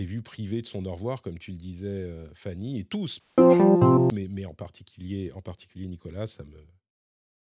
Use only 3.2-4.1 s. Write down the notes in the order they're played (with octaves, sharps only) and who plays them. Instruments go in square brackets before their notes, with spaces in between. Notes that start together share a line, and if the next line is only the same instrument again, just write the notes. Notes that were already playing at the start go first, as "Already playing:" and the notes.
[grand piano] F3 [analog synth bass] C4
[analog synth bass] G3
[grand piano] C3 [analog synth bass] C4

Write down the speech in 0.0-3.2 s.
vu privé de son au revoir, comme tu le disais, euh, Fanny, et tous,